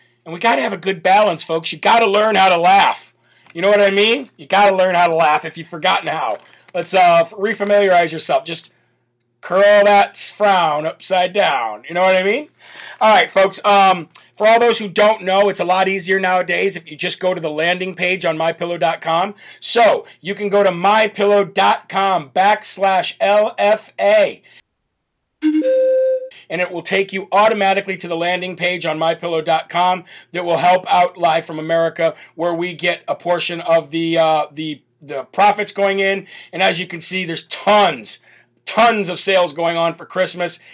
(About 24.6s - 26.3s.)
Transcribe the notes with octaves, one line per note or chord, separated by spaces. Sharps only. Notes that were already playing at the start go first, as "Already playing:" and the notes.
D#4
D#4
C5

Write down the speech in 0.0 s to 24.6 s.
and we got to have a good balance, folks. You got to learn how to laugh. You know what I mean? You got to learn how to laugh if you've forgotten how. Let's uh, refamiliarize yourself. Just curl that frown upside down. You know what I mean? All right, folks. Um, for all those who don't know, it's a lot easier nowadays if you just go to the landing page on mypillow.com. So you can go to mypillow.com backslash LFA